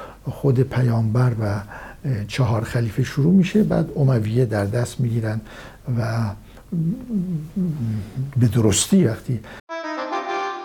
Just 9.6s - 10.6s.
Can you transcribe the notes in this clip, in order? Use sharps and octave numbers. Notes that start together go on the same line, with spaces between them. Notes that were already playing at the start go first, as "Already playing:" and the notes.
E4
D#4
C4 D4
F4 G4
F4 G4